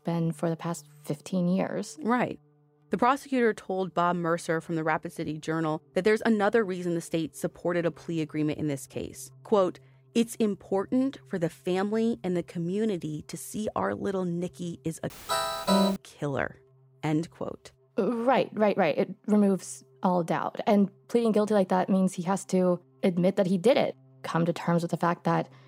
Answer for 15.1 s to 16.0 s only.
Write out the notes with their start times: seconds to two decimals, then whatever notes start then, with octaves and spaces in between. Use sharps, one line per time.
15.29 G#4 B4 E5 G5 A5 A#5
15.67 F#3 G3 A#3 D#4 E4 B4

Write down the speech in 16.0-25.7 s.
killer. End quote. Right, right, right. It removes all doubt. And pleading guilty like that means he has to admit that he did it, come to terms with the fact that